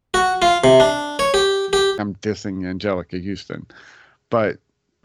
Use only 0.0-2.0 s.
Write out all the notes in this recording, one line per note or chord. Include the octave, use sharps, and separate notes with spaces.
F#4
F4
C3
D4
C#5
G4
G4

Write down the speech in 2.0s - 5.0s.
I'm dissing Anjelica Huston, but